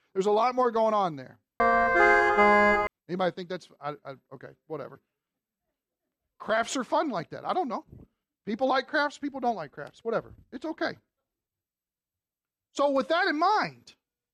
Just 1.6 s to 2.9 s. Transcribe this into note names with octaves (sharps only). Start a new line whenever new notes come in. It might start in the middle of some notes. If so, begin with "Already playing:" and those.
Already playing: A#3 C5
F4 G#4
G#3 G#4